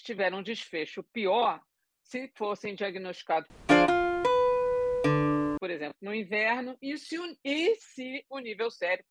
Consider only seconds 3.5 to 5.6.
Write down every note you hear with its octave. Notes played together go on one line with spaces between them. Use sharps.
F3 D4 F4 G#4 C5 D5
F4
B4
D3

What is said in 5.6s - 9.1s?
por exemplo, no inverno, e se, o, e se o nível sérico